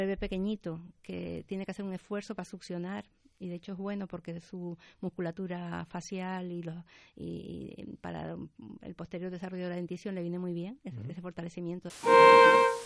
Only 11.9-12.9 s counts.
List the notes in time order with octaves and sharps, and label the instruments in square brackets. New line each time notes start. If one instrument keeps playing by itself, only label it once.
[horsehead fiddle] A#4 C5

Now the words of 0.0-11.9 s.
bebé pequeñito que tiene que hacer un esfuerzo para succionar, y de hecho es bueno porque su musculatura facial y, los, y para el posterior desarrollo de la dentición le viene muy bien ese, fortalecimiento